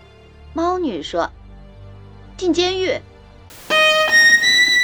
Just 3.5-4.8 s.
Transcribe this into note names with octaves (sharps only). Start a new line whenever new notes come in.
D#5
A#6
B6